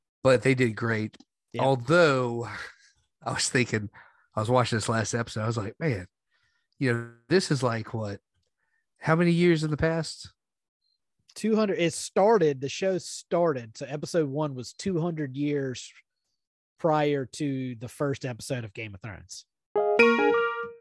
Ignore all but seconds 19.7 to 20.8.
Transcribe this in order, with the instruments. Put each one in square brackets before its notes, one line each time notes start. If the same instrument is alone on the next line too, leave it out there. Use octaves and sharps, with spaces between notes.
[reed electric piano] G#4 D#5 F5
[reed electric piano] A#3 C#6 [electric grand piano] A#4 D7 D#7
[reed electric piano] D4 G#4 G#5
D6 F6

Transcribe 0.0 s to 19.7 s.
But they did great. Yeah. Although I was thinking, I was watching this last episode, I was like, man, you know, this is like what? How many years in the past? 200 it started the show started so episode 1 was 200 years prior to the first episode of Game of Thrones.